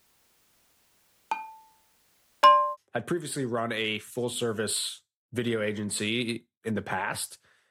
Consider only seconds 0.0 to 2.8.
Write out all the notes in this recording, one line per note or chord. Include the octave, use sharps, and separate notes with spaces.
A5
D5 A5 C6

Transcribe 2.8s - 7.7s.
had previously run a full service video agency in the past.